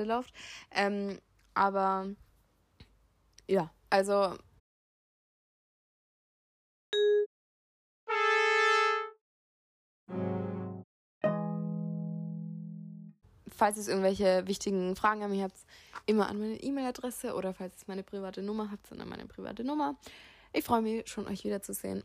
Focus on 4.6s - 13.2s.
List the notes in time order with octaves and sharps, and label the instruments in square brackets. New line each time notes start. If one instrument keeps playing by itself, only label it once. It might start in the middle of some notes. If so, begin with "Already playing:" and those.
[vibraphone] G#4
[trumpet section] G#4 A4
[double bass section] G#2 C3 F#3 G#3
[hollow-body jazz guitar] E3 G#3 D#5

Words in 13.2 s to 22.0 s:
falls ihr irgendwelche wichtigen Fragen an mich habt, immer an meine E-Mail-Adresse oder falls ihr meine private Nummer habt, dann an meine private Nummer. Ich freue mich schon, euch wiederzusehen.